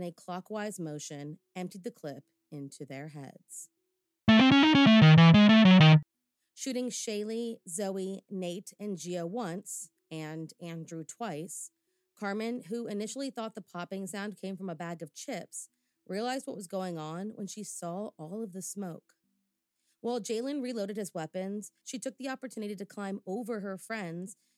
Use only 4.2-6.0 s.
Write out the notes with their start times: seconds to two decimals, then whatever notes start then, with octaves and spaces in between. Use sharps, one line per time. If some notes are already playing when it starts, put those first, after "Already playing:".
4.29 A3
4.39 C4
4.52 C#4
4.63 D#4
4.75 C#4
4.87 A3
5.02 D#3
5.18 E3
5.34 G#3
5.49 A3
5.65 F#3
5.80 D#3